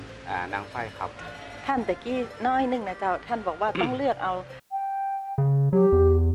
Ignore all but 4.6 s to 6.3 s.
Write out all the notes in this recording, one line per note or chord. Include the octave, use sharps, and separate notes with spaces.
G5
C#3
F#3 G4
E2